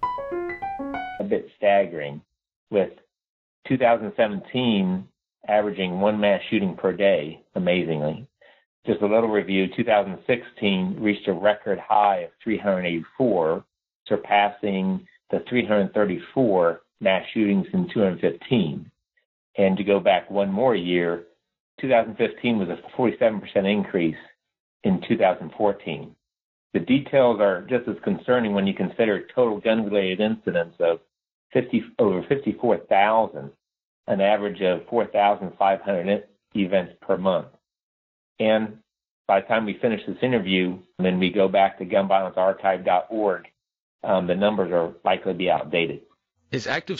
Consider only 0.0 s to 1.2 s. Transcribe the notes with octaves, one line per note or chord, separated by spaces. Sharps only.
B5
C#5
F4
B6
G5
C#4
F#5